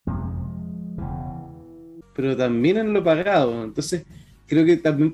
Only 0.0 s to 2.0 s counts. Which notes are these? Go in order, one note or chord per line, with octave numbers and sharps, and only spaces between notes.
G1 F2 C3 F3 G#3
E1 E2 C#3 E3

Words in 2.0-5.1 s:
pero también en lo pagado. Entonces, creo que también